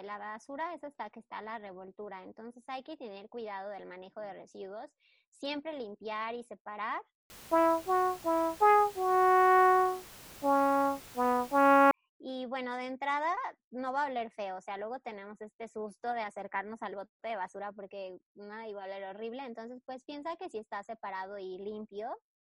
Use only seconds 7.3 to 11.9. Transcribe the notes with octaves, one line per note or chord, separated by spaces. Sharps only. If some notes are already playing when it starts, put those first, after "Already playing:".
E4
F#4
E4
G#4
F#4
C#4
B3
C#4